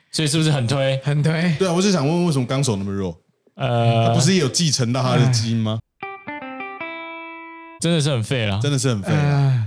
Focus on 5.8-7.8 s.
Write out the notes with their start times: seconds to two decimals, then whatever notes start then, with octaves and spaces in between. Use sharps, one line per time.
6.03 G4
6.28 D4
6.42 C4
6.60 G4
6.81 E4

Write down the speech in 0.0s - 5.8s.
所以是不是很推？很推。对啊，我是想问，为什么纲手那么弱？呃，不是也有继承到他的基因吗？